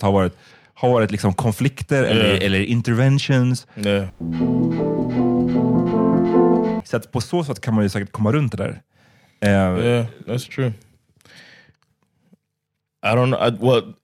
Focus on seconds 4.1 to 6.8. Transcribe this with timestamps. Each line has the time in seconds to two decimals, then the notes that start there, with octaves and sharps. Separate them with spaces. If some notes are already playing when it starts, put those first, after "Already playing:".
4.20 E2
4.40 B2 A3
4.59 E3
4.78 G3 D4 A4 D5
4.97 B2
5.16 B3 F4
5.36 E2
5.55 B2 A3
5.75 F3
5.93 A3 C4
6.13 F3
6.32 B3 F4 A4
6.51 A3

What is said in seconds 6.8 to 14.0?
Så att på så sätt kan man ju säkert komma runt det där. Eh, Yeah, that's true. I don't know. I, well,